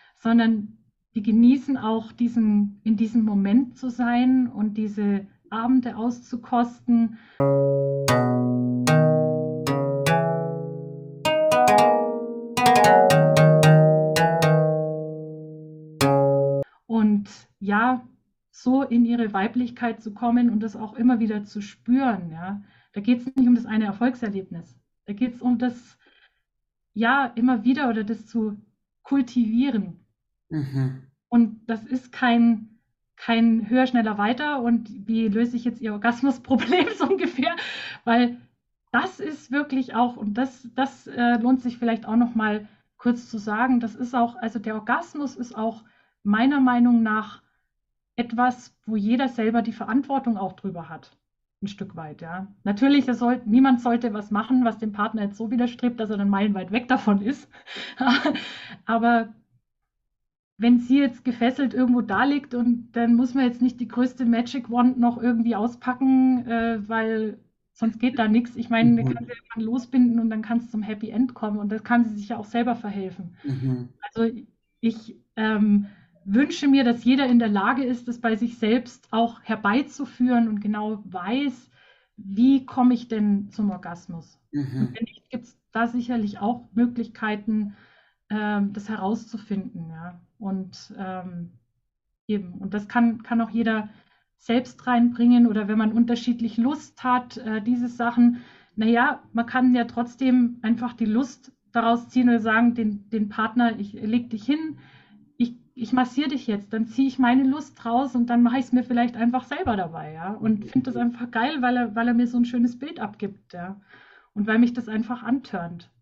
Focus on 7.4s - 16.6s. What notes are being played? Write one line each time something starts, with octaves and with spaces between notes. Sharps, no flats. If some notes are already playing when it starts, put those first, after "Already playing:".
Already playing: C#3
B2
D#3
C#3
E3
D#4
B3
G#3
A#3
B3
A#3
G#3
F#3
D#3
D#3
D#3
E3
D#3
C#3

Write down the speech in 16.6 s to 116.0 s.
und ja, so in ihre Weiblichkeit zu kommen und das auch immer wieder zu spüren. Ja. Da geht es nicht um das eine Erfolgserlebnis. Da geht es um das, ja, immer wieder oder das zu kultivieren. Mhm. Und das ist kein, kein höher, schneller, weiter und wie löse ich jetzt ihr Orgasmusproblem so ungefähr, weil das ist wirklich auch, und das, das äh, lohnt sich vielleicht auch noch mal kurz zu sagen, das ist auch, also der Orgasmus ist auch meiner Meinung nach etwas, wo jeder selber die Verantwortung auch drüber hat. Ein Stück weit, ja. Natürlich, soll, niemand sollte was machen, was dem Partner jetzt so widerstrebt, dass er dann meilenweit weg davon ist. Aber wenn sie jetzt gefesselt irgendwo da liegt und dann muss man jetzt nicht die größte Magic Wand noch irgendwie auspacken, äh, weil sonst geht da nichts. Ich meine, mhm. kann sie irgendwann losbinden und dann kann es zum Happy End kommen und das kann sie sich ja auch selber verhelfen. Mhm. Also ich ähm, wünsche mir, dass jeder in der Lage ist, das bei sich selbst auch herbeizuführen und genau weiß, wie komme ich denn zum Orgasmus. Mhm. Und wenn nicht, gibt es da sicherlich auch Möglichkeiten, ähm, das herauszufinden. Ja. Und ähm, eben, und das kann, kann auch jeder selbst reinbringen oder wenn man unterschiedlich Lust hat, äh, diese Sachen, naja, man kann ja trotzdem einfach die Lust daraus ziehen oder sagen, den, den Partner, ich leg dich hin, ich, massiere dich jetzt, dann ziehe ich meine Lust raus und dann mache ich es mir vielleicht einfach selber dabei, ja. Und finde das einfach geil, weil er, weil er mir so ein schönes Bild abgibt, ja. Und weil mich das einfach antörnt.